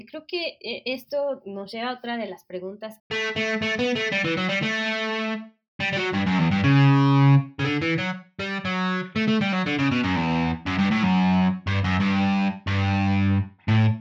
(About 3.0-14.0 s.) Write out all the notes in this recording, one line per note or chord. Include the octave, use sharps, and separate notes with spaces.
A3
A3
A3
B3
A3
G3
E3
F#3
G3
A3
G3
G3
F#3
G2
F#2
E2
G2
C#3
C#3
D3
E3
F#3
G3
F#3
A3
A3
G3
F#3
D3
C#3
B2
F#2
E2
F#2
G2
A2
F#2
G2
F#2
G2
G2
A2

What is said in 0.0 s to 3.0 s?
creo que eh, esto nos lleva a otra de las preguntas,